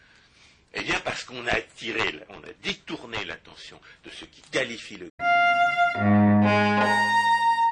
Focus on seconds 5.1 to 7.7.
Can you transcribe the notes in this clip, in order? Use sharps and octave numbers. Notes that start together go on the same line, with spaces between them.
F5
G#2
G#3
A#5